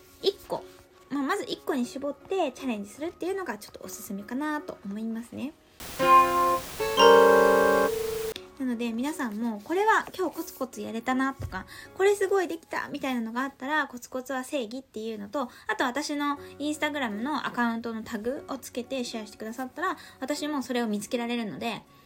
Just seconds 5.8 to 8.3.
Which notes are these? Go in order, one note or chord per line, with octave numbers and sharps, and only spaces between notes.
C4 F4
A4 C#5
G3 C#4 A#4 C5 A#5 C6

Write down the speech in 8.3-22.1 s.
なので皆さんもこれは今日コツコツやれたなとかこれすごいできたみたいなのがあったらコツコツは正義っていうのとあと私のインスタグラムのアカウントのタグをつけてシェアしてくださったら私もそれを見つけられるので